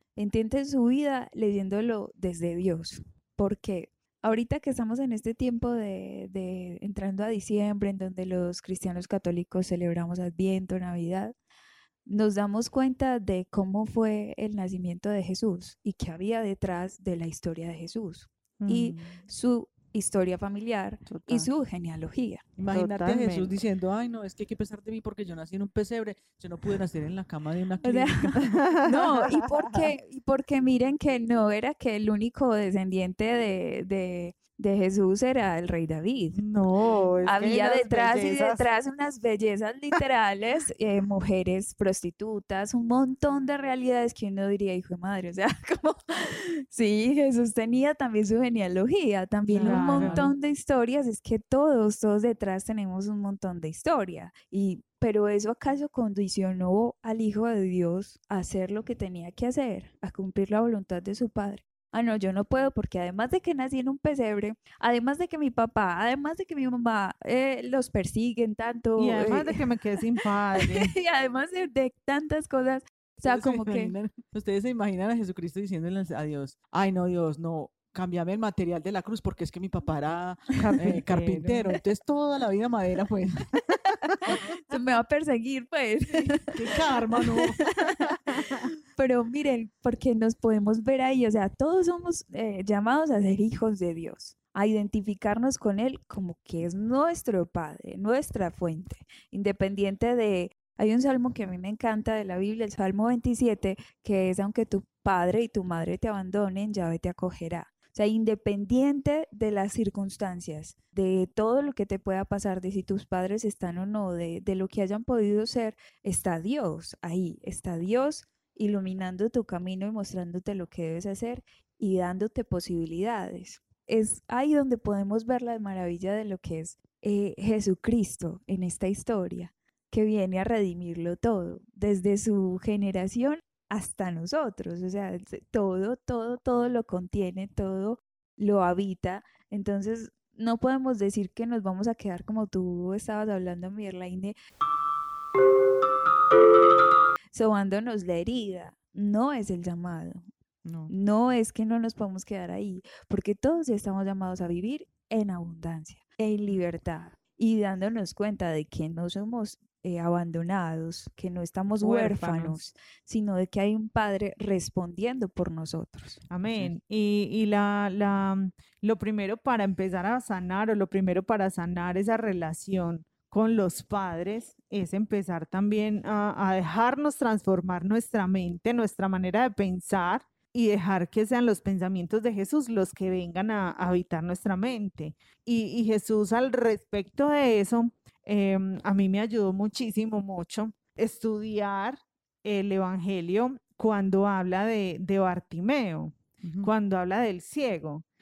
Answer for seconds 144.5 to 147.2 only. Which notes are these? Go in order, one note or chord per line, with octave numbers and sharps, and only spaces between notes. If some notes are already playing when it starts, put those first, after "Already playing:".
D6 E6
G4 C5
D6 E6
D#6 F6
F4 A4 C5 D6 E6
E6
D#6
D6 E6
D#6 F6
F6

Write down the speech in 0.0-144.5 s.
Entiende su vida leyéndolo desde Dios, porque ahorita que estamos en este tiempo de, de, entrando a diciembre, en donde los cristianos católicos celebramos Adviento, Navidad, nos damos cuenta de cómo fue el nacimiento de Jesús y qué había detrás de la historia de Jesús. Y mm. su historia familiar y su genealogía. Imagínate a Jesús diciendo, ay, no, es que hay que pesar de mí porque yo nací en un pesebre, yo no pude nacer en la cama de una clínica. no, y porque, y porque miren que no era que el único descendiente de, de de Jesús era el rey David. No, había detrás y detrás unas bellezas literales, eh, mujeres prostitutas, un montón de realidades que uno diría, hijo de madre, o sea, como, sí, Jesús tenía también su genealogía, también un montón de historias, es que todos, todos detrás tenemos un montón de historia y pero eso acaso condicionó al Hijo de Dios a hacer lo que tenía que hacer, a cumplir la voluntad de su Padre ah, no, yo no puedo porque además de que nací en un pesebre, además de que mi papá, además de que mi mamá eh, los persiguen tanto. Y además de eh, que me quedé sin padre. y además de, tantas cosas. O sea, como que... Ustedes se imaginan a Jesucristo diciéndole a Dios, ay no, Dios, no, cambiame el material de la cruz porque es que mi papá era eh, carpintero. Entonces toda la vida madera, pues. Se me va a perseguir, pues. Qué karma, ¿no? Pero miren, porque nos podemos ver ahí, o sea, todos somos eh, llamados a ser hijos de Dios a identificarnos con Él como que es nuestro Padre, nuestra fuente, independiente de... Hay un salmo que a mí me encanta de la Biblia, el Salmo 27, que es, aunque tu padre y tu madre te abandonen, Yahvé te acogerá. O sea, independiente de las circunstancias, de todo lo que te pueda pasar, de si tus padres están o no, de, de lo que hayan podido ser, está Dios ahí, está Dios iluminando tu camino y mostrándote lo que debes hacer y dándote posibilidades. Es ahí donde podemos ver la maravilla de lo que es eh, Jesucristo en esta historia, que viene a redimirlo todo, desde su generación hasta nosotros, o sea, todo, todo, todo lo contiene, todo lo habita. Entonces, no podemos decir que nos vamos a quedar como tú estabas hablando, Mirlaine,